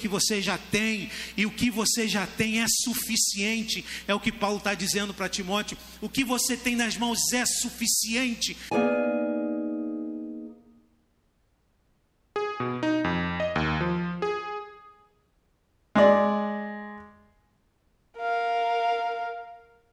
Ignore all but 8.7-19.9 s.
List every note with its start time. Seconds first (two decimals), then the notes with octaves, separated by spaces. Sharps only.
8.71 A#3 B3 D#4 G#4 D5 G#5
12.36 G#4
12.60 B2
12.83 D#4
13.04 F2
13.40 D#5
13.56 D#2
13.81 F3
14.22 G#4
15.95 G#3 D5
18.19 A#4 F5